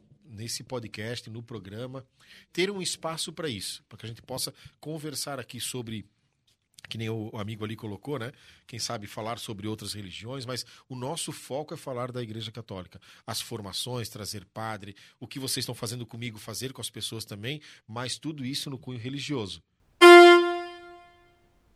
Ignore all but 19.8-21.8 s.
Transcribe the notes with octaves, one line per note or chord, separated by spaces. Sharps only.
F4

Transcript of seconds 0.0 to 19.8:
nesse podcast, no programa, ter um espaço para isso, para que a gente possa conversar aqui sobre que nem o amigo ali colocou, né? Quem sabe falar sobre outras religiões, mas o nosso foco é falar da Igreja Católica. As formações, trazer padre, o que vocês estão fazendo comigo, fazer com as pessoas também, mas tudo isso no cunho religioso